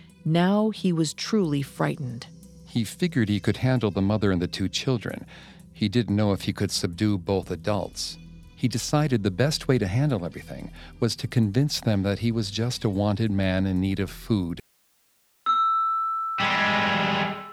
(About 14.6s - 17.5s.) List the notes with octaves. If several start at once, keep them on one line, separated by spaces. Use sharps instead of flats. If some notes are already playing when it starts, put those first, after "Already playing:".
E6
G3 G#3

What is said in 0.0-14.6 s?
Now he was truly frightened. He figured he could handle the mother and the two children. He didn't know if he could subdue both adults. He decided the best way to handle everything was to convince them that he was just a wanted man in need of food